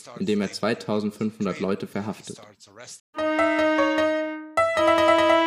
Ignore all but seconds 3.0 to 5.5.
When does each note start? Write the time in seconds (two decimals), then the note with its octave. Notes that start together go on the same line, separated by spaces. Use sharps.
3.18 D#4 D#5
3.39 E5
3.59 D#5
3.78 C#5
3.98 D#5
4.57 E5
4.77 E4 D#5
4.87 E5
4.98 D#5
5.08 E5
5.18 D#5
5.29 E5